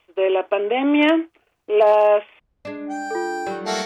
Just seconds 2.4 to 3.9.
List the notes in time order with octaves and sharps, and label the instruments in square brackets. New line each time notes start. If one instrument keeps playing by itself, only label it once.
[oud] G#3 D4
[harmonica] G5
[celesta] F4 A4
[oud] D#3 F#3 G3
[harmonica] A3 A#3 F#4